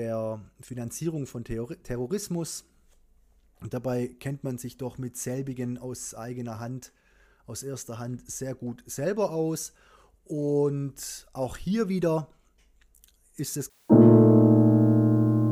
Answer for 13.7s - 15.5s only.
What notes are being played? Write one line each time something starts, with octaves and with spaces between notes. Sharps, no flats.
A#2 A3 D#4